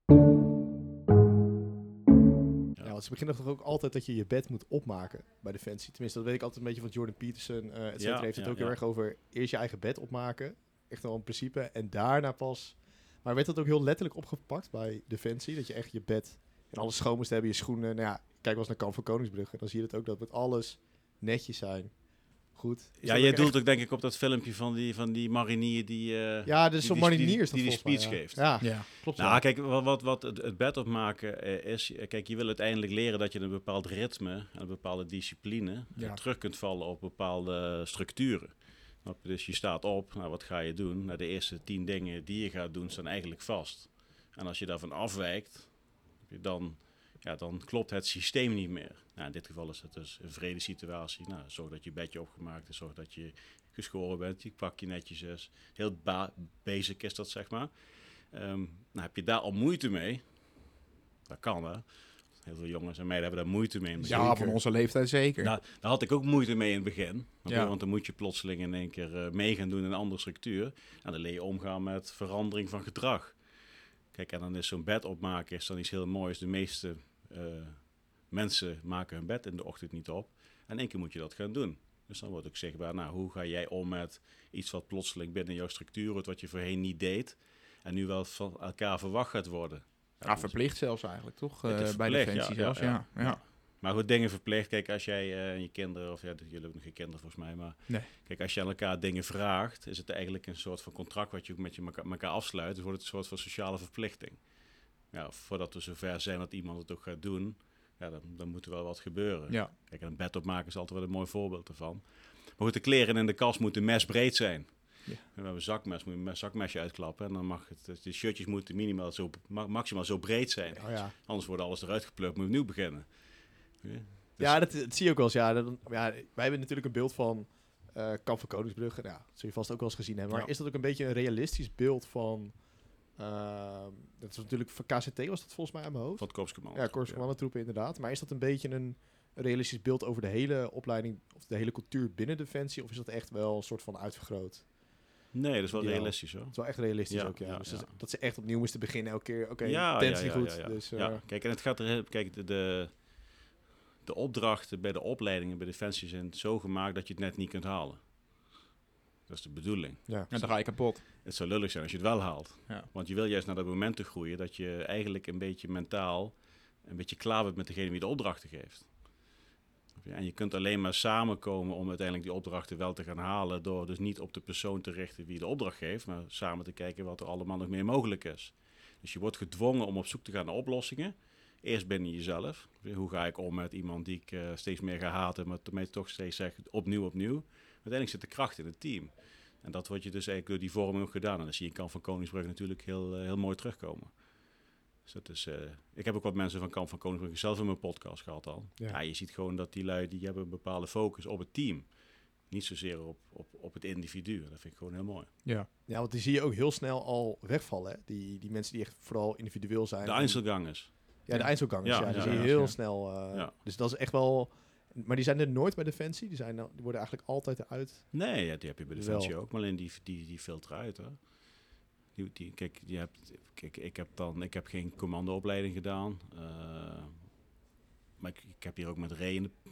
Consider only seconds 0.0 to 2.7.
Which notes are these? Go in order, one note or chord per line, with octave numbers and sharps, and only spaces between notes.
E2 D3 A3 D4
G#2 E3 G#3
D2 D3 A3 C#4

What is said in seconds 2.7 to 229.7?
Ja. Ja, want ze beginnen toch ook altijd dat je je bed moet opmaken bij Defensie. Tenminste, dat weet ik altijd een beetje van Jordan Peterson. eh et cetera. Ja, heeft het ja, ook heel erg over eerst je eigen bed opmaken. Echt wel een principe. En daarna pas... Maar werd dat ook heel letterlijk opgepakt bij Defensie? Dat je echt je bed en alles schoon moest hebben, je schoenen. Nou ja, kijk wel eens naar Kamp van Koningsbrugge. Dan zie je het ook dat het alles netjes zijn. Goed. Is ja, jij ook doelt echt- ook denk ik op dat filmpje van die, van die marinier die... eh, Ja, dus zo'n die- die- marinier is dat die die speech ja. geeft. Ja, ja. klopt. Nou, ja. kijk, wat, wat, wat het, het bed opmaken eh, is... eh, Kijk, je wil uiteindelijk leren dat je een bepaald ritme... en een bepaalde discipline... Ja. terug kunt vallen op bepaalde structuren. Dus je staat op, nou, wat ga je doen? Nou, de eerste tien dingen die je gaat doen, staan eigenlijk vast. En als je daarvan afwijkt, dan, ja, dan klopt het systeem niet meer. Nou, in dit geval is het dus een vrede situatie. Nou, zorg dat je bedje opgemaakt is, zorg dat je geschoren bent, je pakje netjes is. Heel ba- basic is dat, zeg maar. Ehm, nou, heb je daar al moeite mee? Dat kan, hè? Heel veel jongens en meiden hebben daar moeite mee. in ja, van onze leeftijd zeker. Nou, daar had ik ook moeite mee in het begin. Ja. Want dan moet je plotseling in één keer eh, mee gaan doen in een andere structuur. En dan leer je omgaan met verandering van gedrag. Kijk, en dan is zo'n bed opmaken is dan iets heel moois. De meeste eh, mensen maken hun bed in de ochtend niet op. En één keer moet je dat gaan doen. Dus dan wordt ook zichtbaar, nou, hoe ga jij om met iets wat plotseling binnen jouw structuur wordt, wat je voorheen niet deed. En nu wel van elkaar verwacht gaat worden. ja, verplicht zelfs eigenlijk, toch? Eh, bij Defensie ja, zelfs, ja, ja. ja. Maar goed, dingen verplicht. Kijk, als jij eh, en je kinderen, of ja, jullie hebben nog geen kinderen volgens mij, maar Nee. kijk, als je aan elkaar dingen vraagt, is het eigenlijk een soort van contract wat je ook met je elkaar, elkaar afsluit. Dus wordt het een soort van sociale verplichting. Ja, voordat we zover zijn dat iemand het ook gaat doen, ja, dan, dan moet er wel wat gebeuren. Ja. Kijk, en een bed opmaken is altijd wel een mooi voorbeeld ervan. Maar goed, de kleren in de kast moeten mesbreed zijn. Ja. We hebben een zakmes, moet je een zakmesje uitklappen. En dan mag het, de shirtjes moeten minimaal zo, ma- maximaal zo breed zijn. Oh, ja. Anders wordt alles eruit geplukt, moet je opnieuw beginnen. Ja, dus- Ja, dat, dat zie je ook wel eens. Ja, dan, ja, wij hebben natuurlijk een beeld van eh Kamp van Koningsbrugge. Ja, dat zul je vast ook wel eens gezien hebben. Maar Ja. is dat ook een beetje een realistisch beeld van... ehm, dat is natuurlijk van KCT was dat volgens mij aan mijn hoofd. Van het korpscommando. Ja, korpscommando-troepen inderdaad. Maar is dat een beetje een realistisch beeld over de hele opleiding... of de hele cultuur binnen Defensie? Of is dat echt wel een soort van uitvergroot? Nee, dat is wel Ja. realistisch hoor. Het is wel echt realistisch Ja, ook, ja. ja, dus. Dat, ze echt opnieuw moesten beginnen elke keer. Oké, ja, ja, goed. Dus, eh, ja, kijk, en het gaat er, kijk, de, de, de opdrachten bij de opleidingen bij Defensie zijn zo gemaakt dat je het net niet kunt halen. Dat is de bedoeling. ja. En dan ga je kapot. Het zou lullig zijn als je het wel haalt. Ja. Want je wil juist naar dat moment te groeien dat je eigenlijk een beetje mentaal een beetje klaar bent met degene die de opdrachten geeft. En je kunt alleen maar samenkomen om uiteindelijk die opdrachten wel te gaan halen door dus niet op de persoon te richten wie de opdracht geeft, maar samen te kijken wat er allemaal nog meer mogelijk is. Dus je wordt gedwongen om op zoek te gaan naar oplossingen. Eerst binnen jezelf. Hoe ga ik om met iemand die ik eh, steeds meer ga haten, maar mij toch steeds zegt opnieuw, opnieuw. Uiteindelijk zit de kracht in het team. En dat wordt je dus eigenlijk door die vorming ook gedaan. En dat zie je in Kamp van Koningsbrug natuurlijk heel, eh, heel mooi terugkomen. Dus dat is, eh, ik heb ook wat mensen van Kamp van Koningsbrug zelf in mijn podcast gehad al. Ja. Ja. je ziet gewoon dat die lui die hebben een bepaalde focus op het team. Niet zozeer op, op, op het individu. Dat vind ik gewoon heel mooi. Ja. ja, want die zie je ook heel snel al wegvallen. Hè? Die, die mensen die echt vooral individueel zijn. De Einzelgangers. Ja, de Einzelgangers. Ja, Ja, die zie je heel snel. eh. Dus dat is echt wel... Maar die zijn er nooit bij Defensie. Die, zijn, die worden eigenlijk altijd eruit. Nee, ja, die heb je bij Wel. Defensie ook. Maar alleen die, die, die filteren uit. Hè. Die, die, kijk, je hebt, kijk, ik heb dan, ik heb geen commandoopleiding gedaan. eh, maar ik, ik heb hier ook met Ray een